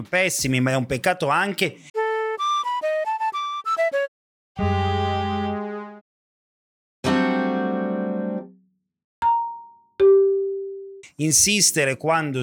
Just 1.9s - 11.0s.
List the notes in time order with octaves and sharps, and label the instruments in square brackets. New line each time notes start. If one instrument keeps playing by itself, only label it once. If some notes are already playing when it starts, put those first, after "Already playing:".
[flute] A4
D6
B5
D#5
A5
A5
D6
E6
E5
C#5
[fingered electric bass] F#2 G3 [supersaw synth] G#3 [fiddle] G4
[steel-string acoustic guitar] F#3 G3 A3 C4 D4 F#4
[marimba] A#5
G4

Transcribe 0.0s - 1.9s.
pessimi, ma è un peccato anche